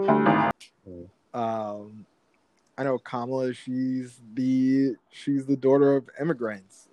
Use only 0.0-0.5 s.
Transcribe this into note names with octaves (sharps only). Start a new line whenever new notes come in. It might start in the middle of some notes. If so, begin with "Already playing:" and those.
Already playing: G3
D2
G#1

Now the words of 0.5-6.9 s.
Mm. Um, I know Kamala. She's the she's the daughter of immigrants.